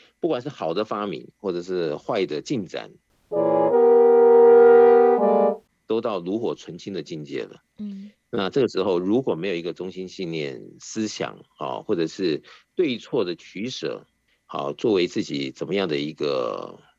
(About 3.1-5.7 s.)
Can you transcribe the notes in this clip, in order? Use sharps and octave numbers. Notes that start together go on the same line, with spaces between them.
A#2 E3 G#4 C#5 D5
B3 G4 A#4
G3 G#3 A#3 A4 D5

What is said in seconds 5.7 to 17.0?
都到炉火纯青的境界了，嗯，那这个时候如果没有一个中心信念思想啊，或者是对错的取舍，好，作为自己怎么样的一个